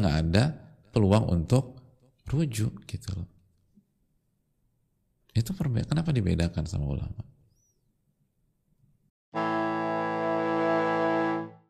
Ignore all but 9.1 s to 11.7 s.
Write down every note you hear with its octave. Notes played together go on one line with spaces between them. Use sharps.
A2 E3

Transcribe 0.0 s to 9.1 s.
nggak ada peluang untuk rujuk gitu loh. Itu perbedaan. Kenapa dibedakan sama ulama?